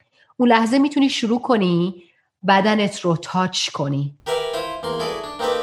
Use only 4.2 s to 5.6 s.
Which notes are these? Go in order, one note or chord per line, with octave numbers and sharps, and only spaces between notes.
G4 A#4 B4 E5 F#5 G#5
E4 F4 C5
E2 A#3 C6
E4 F#4 G#4 A4 D5
D4
A#3 C4 D#4 G4 A4 B4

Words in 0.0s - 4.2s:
اون لحظه می‌تونی شروع کنی بدنت رو تاچ کنی.